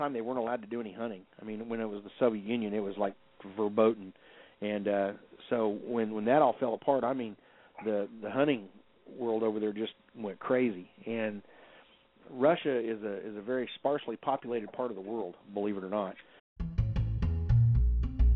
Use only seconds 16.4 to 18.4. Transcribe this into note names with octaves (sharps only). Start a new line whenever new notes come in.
E3
A2
A1
E2
A#2
A#1
C4
A#1